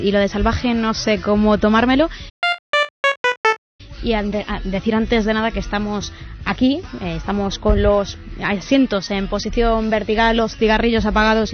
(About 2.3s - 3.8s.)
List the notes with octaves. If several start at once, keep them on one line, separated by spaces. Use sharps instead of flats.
F5
D5
C#5
B4
A4